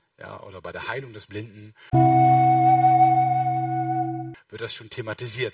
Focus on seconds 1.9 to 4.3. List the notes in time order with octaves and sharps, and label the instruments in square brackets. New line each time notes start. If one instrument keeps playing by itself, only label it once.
[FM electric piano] C3 E4 [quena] F#5